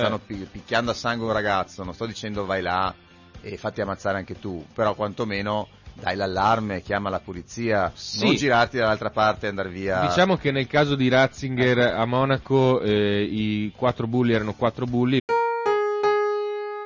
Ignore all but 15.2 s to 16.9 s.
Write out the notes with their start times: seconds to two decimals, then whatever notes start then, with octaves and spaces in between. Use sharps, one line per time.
15.29 A#4
15.66 G#4
16.03 G#4